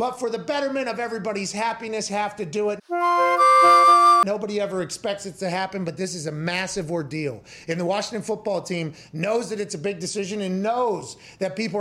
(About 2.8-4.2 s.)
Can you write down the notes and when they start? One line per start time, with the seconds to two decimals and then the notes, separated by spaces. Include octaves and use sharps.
2.89 F4
3.01 C6
3.14 C5
3.38 C5 D6
3.62 F4
3.87 F4